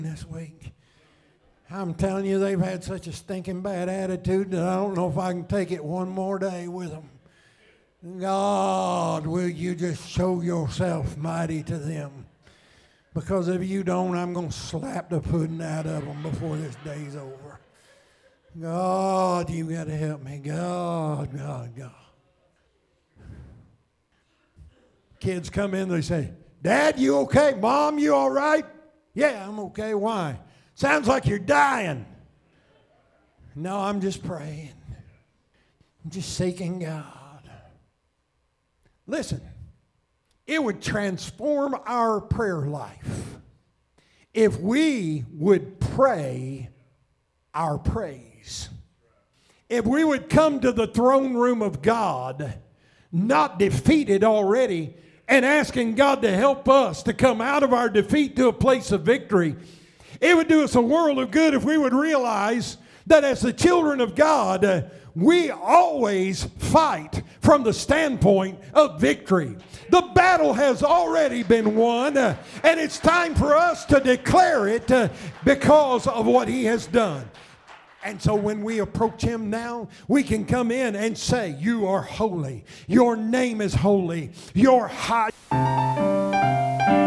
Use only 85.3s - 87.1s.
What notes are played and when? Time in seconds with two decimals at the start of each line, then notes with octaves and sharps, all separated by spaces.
85.51 C3 A5
85.65 A#5
85.78 A5
85.96 G3 D4 D5
86.33 G5
86.42 C3 F5
86.80 G5
86.87 G3 D4 F5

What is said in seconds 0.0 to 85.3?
this week. I'm telling you, they've had such a stinking bad attitude that I don't know if I can take it one more day with them. God, will you just show yourself mighty to them? Because if you don't, I'm going to slap the pudding out of them before this day's over. God, you got to help me. God, God, God. Kids come in, they say, Dad, you okay? Mom, you all right? Yeah, I'm okay. Why? Sounds like you're dying. No, I'm just praying. I'm just seeking God. Listen, it would transform our prayer life if we would pray our praise. If we would come to the throne room of God, not defeated already, and asking God to help us to come out of our defeat to a place of victory, it would do us a world of good if we would realize that as the children of God, uh, we always fight from the standpoint of victory. The battle has already been won, uh, and it's time for us to declare it uh, because of what He has done. And so when we approach him now, we can come in and say, You are holy. Your name is holy. Your high,